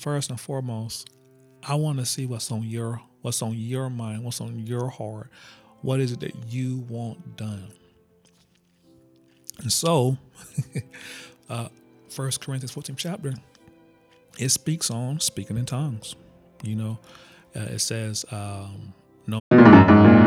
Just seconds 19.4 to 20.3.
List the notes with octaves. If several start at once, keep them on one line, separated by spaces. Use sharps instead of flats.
B2
A#2
G#2
F#2
G#2
A#2